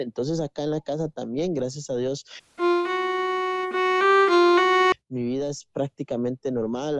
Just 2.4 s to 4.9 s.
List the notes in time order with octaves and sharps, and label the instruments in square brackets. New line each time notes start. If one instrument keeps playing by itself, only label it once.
[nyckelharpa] F4
F#4
F#4
G4
F4
F#4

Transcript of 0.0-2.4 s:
Entonces acá en la casa también, gracias a Dios,